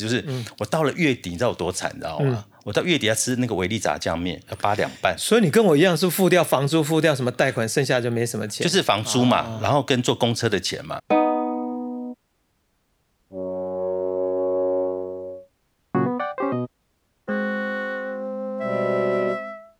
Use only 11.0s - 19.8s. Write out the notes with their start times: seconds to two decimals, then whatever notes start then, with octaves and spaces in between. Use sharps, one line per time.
11.10 B3 D#4
13.33 F#2 C#5
15.95 A#2 C#3 F#3 F#4 G#4
16.06 B3
16.20 D5 F#5 G5
16.38 C#4 G4 C5
16.52 B2 D#5
17.29 G#3 C4 F#4
18.61 B2 G3 E5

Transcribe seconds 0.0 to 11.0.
就是我到了月底，你知道我多惨，你知道吗？我到月底要吃那个维力炸酱面，要八两半。所以你跟我一样是付掉房租，付掉什么贷款，剩下就没什么钱。就是房租嘛，然后跟坐公车的钱嘛。